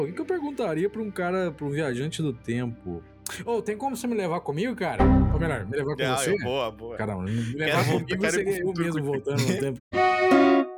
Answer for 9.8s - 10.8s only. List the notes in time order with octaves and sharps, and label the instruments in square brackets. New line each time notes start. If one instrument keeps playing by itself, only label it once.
[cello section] F#4 D#5
[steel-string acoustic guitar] C#4 E4 F4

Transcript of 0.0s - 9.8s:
O que, que eu perguntaria pra um cara, pra um viajante do tempo? Ô, tem como você me levar comigo, cara? Ou melhor, me levar com Ah, você? boa, boa. Caramba, me Quero levar voltar- comigo quero ir seria eu mesmo voltando no tempo.